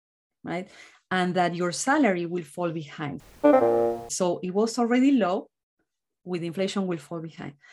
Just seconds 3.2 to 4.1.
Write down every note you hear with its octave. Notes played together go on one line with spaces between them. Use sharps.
D4
C4
A#2